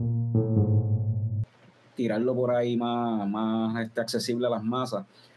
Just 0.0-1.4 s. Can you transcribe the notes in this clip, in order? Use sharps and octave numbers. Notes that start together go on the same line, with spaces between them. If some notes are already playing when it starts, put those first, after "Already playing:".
Already playing: A#2
A2
G#2